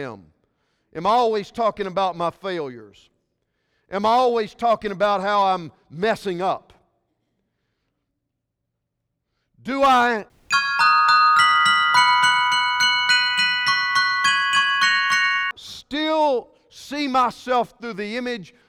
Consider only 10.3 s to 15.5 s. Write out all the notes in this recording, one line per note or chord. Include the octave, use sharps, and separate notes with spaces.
C#6 F6 G#6 D#7
A#5 D#6 F#6
A#5 D#6 F#6
F6 B6 F#7
F6 B6 F#7
B5 F#6 C#7 F#7
B5 F#6 C#7 F#7
F#6 C#7 F#7
F#6 C#7 F#7
F#6 B6 D#7 F#7
F#6 B6 D#7 F#7
C#6 F#6 B6
C#6 F#6 B6
C#6 G#6 D#7 F#7
C#6 G#6 D#7 F#7
C#6 F#6 A#6 C#7 F7
C#6 F#6 A#6 C#7 F7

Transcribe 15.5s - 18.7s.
still see myself through the image